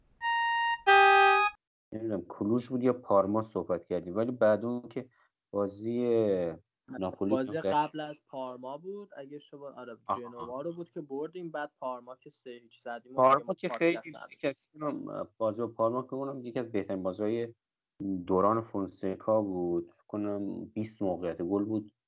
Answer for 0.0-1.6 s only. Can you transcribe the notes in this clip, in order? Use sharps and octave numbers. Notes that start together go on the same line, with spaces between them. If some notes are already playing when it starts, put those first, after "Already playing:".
A#5
G4 G#5 D#6